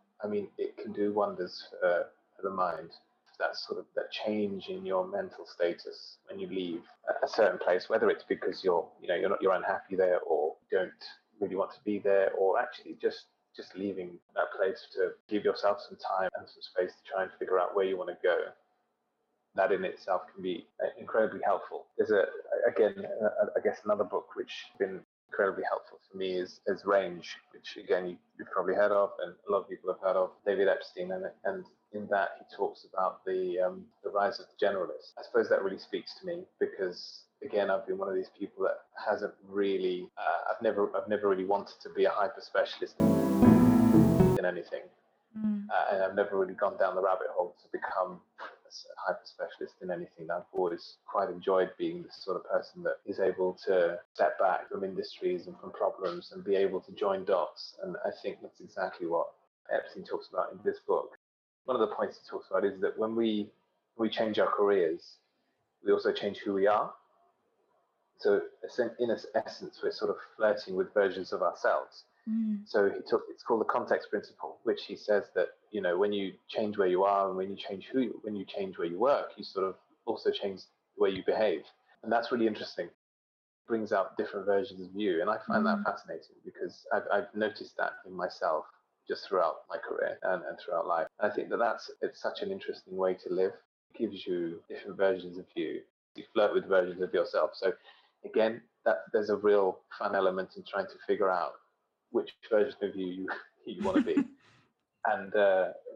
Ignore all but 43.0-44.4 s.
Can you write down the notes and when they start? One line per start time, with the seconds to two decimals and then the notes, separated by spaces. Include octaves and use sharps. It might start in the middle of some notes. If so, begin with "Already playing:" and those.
Already playing: G2 E3 A3 C4 C#4 E4
43.42 A#1 A2 F#3 B3
43.94 F1 E2 C3 E3 A3
44.20 F#3